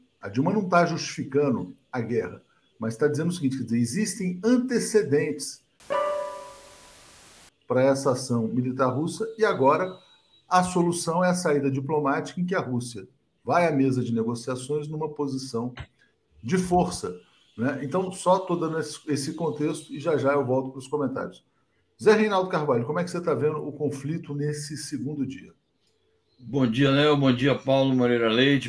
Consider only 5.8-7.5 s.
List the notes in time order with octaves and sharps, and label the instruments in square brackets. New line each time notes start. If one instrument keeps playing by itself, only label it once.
[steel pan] C#5 D5 B5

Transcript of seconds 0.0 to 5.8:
A Dilma não está justificando a guerra, mas está dizendo o seguinte: dizer, existem antecedentes